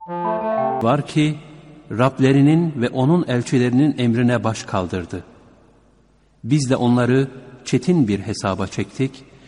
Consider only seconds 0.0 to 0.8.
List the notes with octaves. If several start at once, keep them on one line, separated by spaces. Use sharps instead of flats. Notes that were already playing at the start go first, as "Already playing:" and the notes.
Already playing: A5
F3
A3 B5
A3 A5
F5
C3 G5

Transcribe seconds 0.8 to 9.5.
var ki Rablerinin ve onun elçilerinin emrine baş kaldırdı. Biz de onları çetin bir hesaba çektik